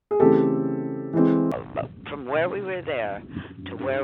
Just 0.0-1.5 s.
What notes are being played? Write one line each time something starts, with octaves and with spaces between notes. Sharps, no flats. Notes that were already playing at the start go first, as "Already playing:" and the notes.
G#4
C#3 E3 A3 C4 G4 A4
E3 G#3 C4